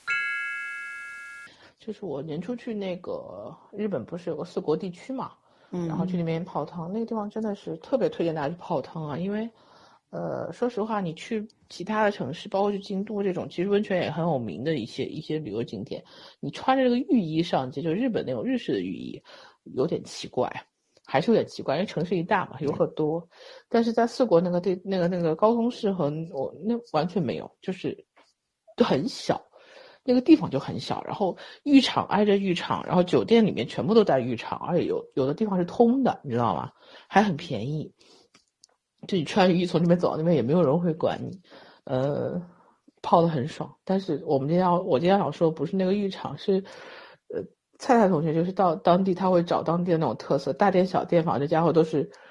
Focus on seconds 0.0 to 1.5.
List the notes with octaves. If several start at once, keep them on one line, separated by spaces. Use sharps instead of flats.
F6 G#6 C7 C#7 E7 F#7